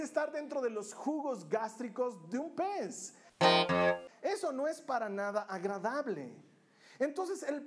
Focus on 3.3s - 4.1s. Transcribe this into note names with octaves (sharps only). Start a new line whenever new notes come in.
C3 D#3 F3 G#3
F2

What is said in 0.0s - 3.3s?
estar dentro de los jugos gástricos de un pez.